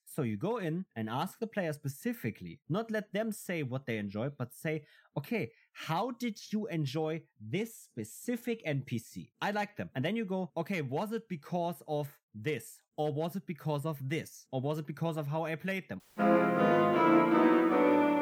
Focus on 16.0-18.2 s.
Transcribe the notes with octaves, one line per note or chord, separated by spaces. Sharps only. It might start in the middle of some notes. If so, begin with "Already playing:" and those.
C3 F3 G#3 C4 E4 F4
G#2 D#3 G#3 B3 F4
D3 F3 A#3 E4
F#3 B3 D#4 E4
A2 F#3 B3 D4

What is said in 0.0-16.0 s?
So you go in and ask the player specifically, not let them say what they enjoy, but say, okay, how did you enjoy this specific NPC? I like them. And then you go, okay, was it because of this? Or was it because of this? Or was it because of how I played them?